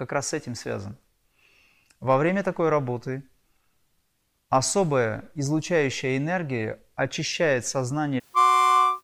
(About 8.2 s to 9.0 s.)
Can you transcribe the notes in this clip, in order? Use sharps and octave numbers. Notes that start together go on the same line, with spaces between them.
F#4 C6 D6